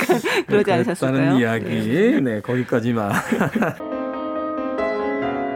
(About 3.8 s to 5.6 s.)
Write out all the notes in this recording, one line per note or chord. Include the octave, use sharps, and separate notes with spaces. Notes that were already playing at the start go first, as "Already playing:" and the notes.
Already playing: A3 C4 D#4
C4
D#4
D#4
C4
G#3 E5
C#4
B2 F5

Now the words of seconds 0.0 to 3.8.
그러지 네, 않으셨을까요? 다는 이야기. 네. 네, 거기까지만.